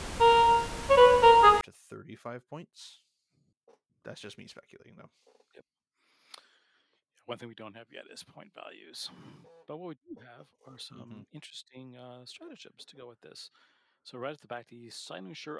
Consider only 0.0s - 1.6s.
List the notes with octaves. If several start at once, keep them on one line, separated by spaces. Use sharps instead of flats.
A#4
C#5
B4
A#4
G#4